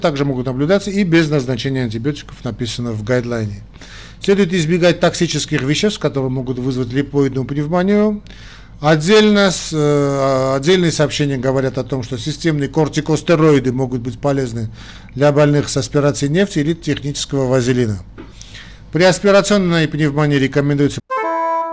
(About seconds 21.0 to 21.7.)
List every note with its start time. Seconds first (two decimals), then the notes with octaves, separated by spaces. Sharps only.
21.11 C5
21.17 A4
21.23 E4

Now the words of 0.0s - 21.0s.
также могут наблюдаться и без назначения антибиотиков, написано в гайдлайне. Следует избегать токсических веществ, которые могут вызвать липоидную пневмонию, Отдельно, э, отдельные сообщения говорят о том, что системные кортикостероиды могут быть полезны для больных с аспирацией нефти или технического вазелина. При аспирационной пневмонии рекомендуется